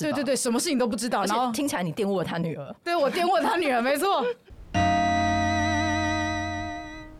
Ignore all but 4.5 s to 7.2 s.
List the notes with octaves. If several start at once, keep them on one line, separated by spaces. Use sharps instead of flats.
F#2 A3 D#4 F5 B6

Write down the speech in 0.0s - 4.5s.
对对对，什么事情都不知道，然后听起来你玷污了他女儿。对，我玷污了他女儿，没错，